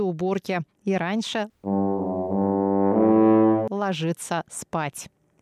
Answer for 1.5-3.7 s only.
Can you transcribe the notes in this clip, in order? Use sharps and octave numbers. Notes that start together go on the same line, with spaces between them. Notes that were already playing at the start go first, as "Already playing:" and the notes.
G2
F#2
G2
A2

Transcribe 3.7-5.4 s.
ложиться спать.